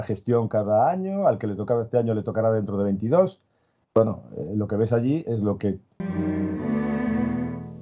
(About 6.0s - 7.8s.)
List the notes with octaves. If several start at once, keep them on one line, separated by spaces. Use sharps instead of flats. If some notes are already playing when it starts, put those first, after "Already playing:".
Already playing: F3 G3
F#2 D#3
D2 D3 A3 B3
E2 B2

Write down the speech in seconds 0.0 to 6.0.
gestión cada año, al que le tocaba este año le tocará dentro de 22. Bueno, eh, lo que ves allí es lo que,